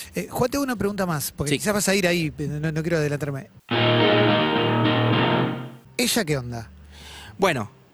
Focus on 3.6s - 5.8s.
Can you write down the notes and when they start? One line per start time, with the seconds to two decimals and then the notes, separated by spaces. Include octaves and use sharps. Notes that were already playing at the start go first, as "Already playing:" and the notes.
3.71 A#2 A#3 D#4
4.00 A#2 G#3 D#4
4.27 D#3 A#3 D#4
4.56 A#2 A#3 D#4
4.85 A#2 A#3 D#4
5.13 C3 F3 A#3 D#4